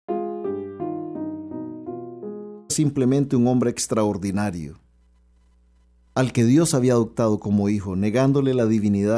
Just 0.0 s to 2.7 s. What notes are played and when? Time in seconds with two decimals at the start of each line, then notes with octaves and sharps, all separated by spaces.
0.08 G#3 F4
0.44 G2 G4
0.79 D#3 F4
1.15 G2 D#4
1.51 B2 D#4
1.86 B2 F4
2.23 G#3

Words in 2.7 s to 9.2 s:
simplemente un hombre extraordinario, al que Dios había adoptado como hijo, negándole la divinidad